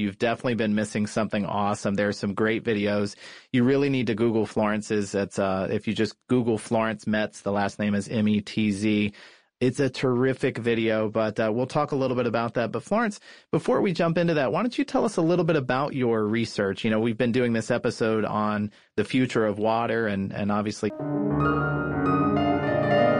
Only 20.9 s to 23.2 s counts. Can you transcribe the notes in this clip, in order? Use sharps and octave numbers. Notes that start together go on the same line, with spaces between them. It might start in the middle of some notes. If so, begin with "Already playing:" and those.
Already playing: D#4
D3
G#3
D2
D#6
A#3 F6
D3
F#3
F#2
D3 D#6
G#3
D4 F5
D3
D5
A#2 D#5
G#3 D5
F5
B3 D#5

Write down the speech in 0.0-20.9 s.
you've definitely been missing something awesome. There's some great videos. You really need to Google Florence's. It's, uh, if you just Google Florence Metz, the last name is M-E-T-Z. It's a terrific video, but uh, we'll talk a little bit about that. But Florence, before we jump into that, why don't you tell us a little bit about your research? You know, we've been doing this episode on the future of water, and and obviously